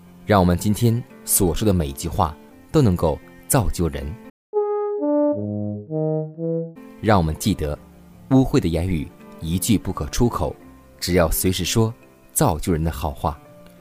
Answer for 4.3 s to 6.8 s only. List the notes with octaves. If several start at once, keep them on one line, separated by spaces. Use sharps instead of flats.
G#4
D4
G#2
D#3
E3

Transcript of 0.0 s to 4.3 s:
让我们今天所说的每一句话都能够造就人。